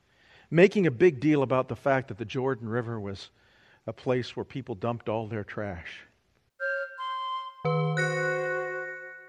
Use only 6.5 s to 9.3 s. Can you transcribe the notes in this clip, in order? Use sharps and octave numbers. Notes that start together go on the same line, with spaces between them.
C#5 F6 G6
C6
D#3 B4 C6
F#4 C5 F#6 A#6 C#7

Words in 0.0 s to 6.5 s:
making a big deal about the fact that the Jordan River was a place where people dumped all their trash.